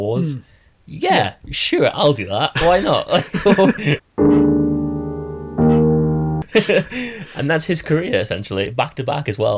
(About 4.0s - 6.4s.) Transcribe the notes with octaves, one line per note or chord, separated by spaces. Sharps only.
D#2 D3 G#3 D4
D#2 D#3 A#3